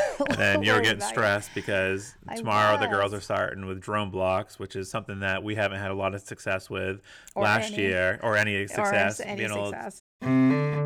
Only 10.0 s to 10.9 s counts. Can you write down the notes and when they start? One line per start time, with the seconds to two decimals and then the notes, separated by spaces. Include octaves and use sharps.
10.22 C3
10.50 D3